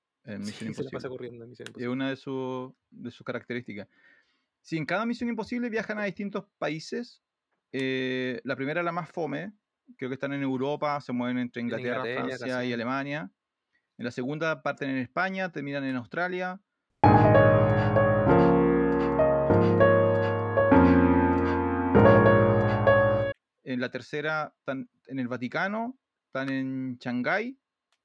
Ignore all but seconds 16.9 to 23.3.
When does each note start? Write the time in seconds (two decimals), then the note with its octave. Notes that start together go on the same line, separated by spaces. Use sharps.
17.04 A#1 G#2 D#3 G#3 G#5
17.14 G#5
17.25 D#5
17.34 C#5
17.96 C#5
18.26 C#2 C#3 F3 A#3
19.19 D#5
19.50 G#2 F3 A#3
19.80 C#5
20.57 C#5
20.71 F2 F3 A#3 C#4 A#4
21.95 A#1 G#2 F3 G#3 A#4
22.05 C#5
22.15 C#5
22.26 C#5
22.87 C#5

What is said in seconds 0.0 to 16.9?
en Misión Sí, se la Imposible. pasa corriendo en Misión Es una de, su- de sus características. Si en cada Misión Imposible viajan a distintos países, eh, la primera, la más fome, creo que están en Europa, se mueven entre Inglaterra, Inglaterra, Francia y Alemania. En la segunda parten en España, terminan en Australia.